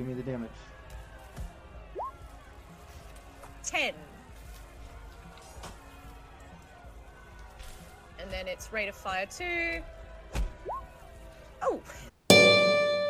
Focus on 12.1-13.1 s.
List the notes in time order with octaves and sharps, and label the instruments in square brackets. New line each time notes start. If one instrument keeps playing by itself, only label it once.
[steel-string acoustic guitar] D5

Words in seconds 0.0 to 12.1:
Give me the damage. 10. And then it's rate of fire 2. Oh!